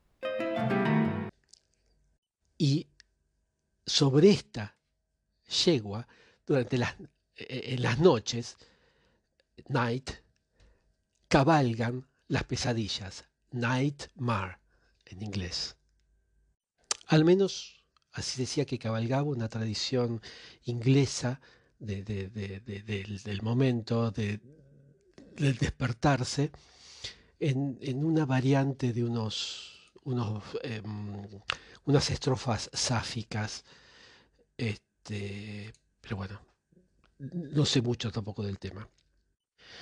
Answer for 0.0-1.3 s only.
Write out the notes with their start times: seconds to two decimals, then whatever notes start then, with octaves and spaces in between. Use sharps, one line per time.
0.23 C5 D#5
0.40 E4
0.56 C2 F#2 B2 A3 F5
0.70 G3 B3 E4 G4 G#4
0.85 D#3 A3 E4 F#4 A#5 B5
1.05 G2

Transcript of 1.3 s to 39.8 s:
Y sobre esta yegua, durante las, eh, en las noches, night, cabalgan las pesadillas, nightmare en inglés. Al menos así decía que cabalgaba una tradición inglesa del, momento del despertarse en, una variante de unos, em, unas estrofas sáficas. Este, pero bueno, no sé mucho tampoco del tema.